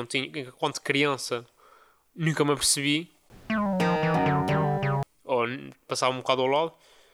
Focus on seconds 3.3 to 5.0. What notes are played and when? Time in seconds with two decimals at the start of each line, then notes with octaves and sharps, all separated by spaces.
3.50 A3
3.58 G#3
3.66 G3
3.73 F#3
3.80 D#3 F3
4.03 E3
4.14 F#2
4.26 D3
4.48 D3 G3
4.56 D#3
4.64 D3
4.83 C#3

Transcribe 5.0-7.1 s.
ou passava um bocado ao lado,